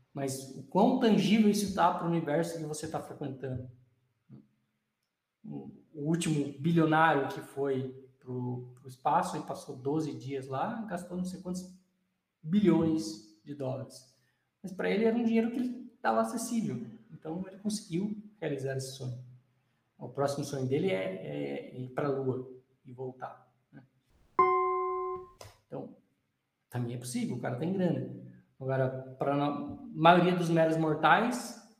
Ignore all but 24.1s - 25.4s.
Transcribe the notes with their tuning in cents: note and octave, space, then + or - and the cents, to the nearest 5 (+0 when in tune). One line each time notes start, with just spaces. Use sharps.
F#4 +0 C6 +0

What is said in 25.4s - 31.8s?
Então, também é possível, o cara tem grana. Agora, para a maioria dos meros mortais,